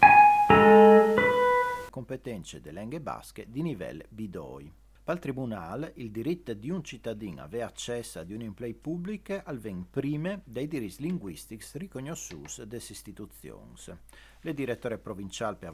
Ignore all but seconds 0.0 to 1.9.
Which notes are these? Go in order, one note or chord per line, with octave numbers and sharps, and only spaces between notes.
G#5
G#3 A4 G#5 A#5
B4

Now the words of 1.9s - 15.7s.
competenze delle lingue basche di livello B2. Al tribunale il diritto di un cittadino a avere accesso ad un'implay pubbliche alven prime dei diritti linguistici riconosciuti dalle istituzioni. Le direttore provinciale per